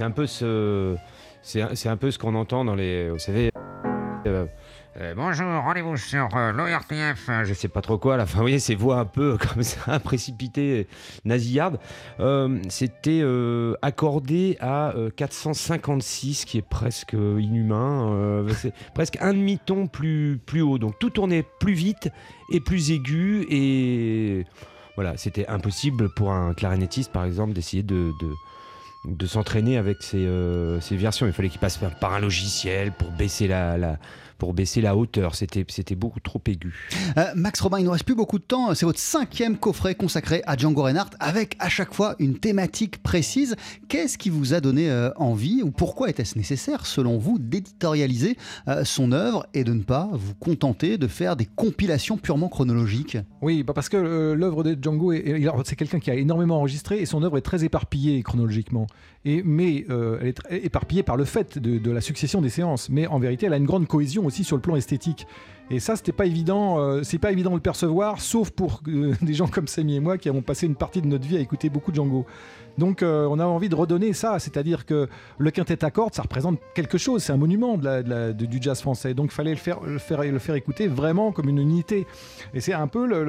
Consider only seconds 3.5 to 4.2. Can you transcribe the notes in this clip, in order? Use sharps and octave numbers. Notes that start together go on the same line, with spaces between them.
F#1
E2 B2 G#3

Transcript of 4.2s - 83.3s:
Euh, euh, bonjour, rendez-vous sur euh, l'ORTF, je sais pas trop quoi, là. Enfin, vous voyez, ces voix un peu comme ça, précipitées, nasillardes. C'était accordé à 456, qui est presque inhumain. c'est presque un demi-ton plus, plus haut. Donc tout tournait plus vite et plus aigu. Et voilà, c'était impossible pour un clarinettiste, par exemple, d'essayer de de s'entraîner avec ces, euh, ces, versions. Il fallait qu'il passe par un logiciel pour baisser la, la, pour baisser la hauteur. C'était, c'était beaucoup trop aigu. Euh, Max Robin, il nous reste plus beaucoup de temps. C'est votre cinquième coffret consacré à Django Reinhardt avec à chaque fois une thématique précise. Qu'est-ce qui vous a donné euh, envie ou pourquoi était-ce nécessaire, selon vous, d'éditorialiser euh, son œuvre et de ne pas vous contenter de faire des compilations purement chronologiques? Oui, bah parce que l'œuvre de Django, c'est quelqu'un qui a énormément enregistré et son œuvre est très éparpillée chronologiquement. Et, mais elle est éparpillée par le fait de, de la succession des séances. Mais en vérité, elle a une grande cohésion aussi sur le plan esthétique. Et ça, c'était pas évident, euh, c'est pas évident de le percevoir, sauf pour euh, des gens comme Samy et moi qui avons passé une partie de notre vie à écouter beaucoup de Django. Donc, euh, on a envie de redonner ça, c'est-à-dire que le quintet à cordes, ça représente quelque chose, c'est un monument de du jazz français. Donc, fallait le faire, le, faire, le faire écouter vraiment comme une unité. Et c'est un peu